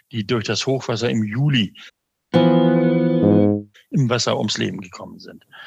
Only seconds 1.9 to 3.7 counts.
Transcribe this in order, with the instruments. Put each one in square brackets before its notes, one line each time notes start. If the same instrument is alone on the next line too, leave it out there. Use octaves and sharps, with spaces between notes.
[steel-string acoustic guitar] E3 F3 [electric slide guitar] B3
[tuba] G#2